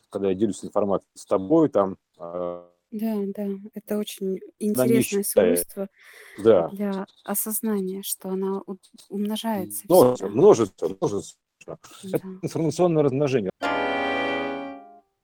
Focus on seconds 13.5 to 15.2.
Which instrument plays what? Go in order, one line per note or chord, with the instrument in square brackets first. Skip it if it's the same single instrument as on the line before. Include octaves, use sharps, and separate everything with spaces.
[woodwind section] E2 B3 [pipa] G#3 D4 F4 [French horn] C#4 [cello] G4 G5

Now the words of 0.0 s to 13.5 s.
когда я делюсь информацией с тобой, там... Э, да, да, это очень интересное свойство да. для осознания, что она умножается. Множится, множится, множится. Да. Это информационное размножение,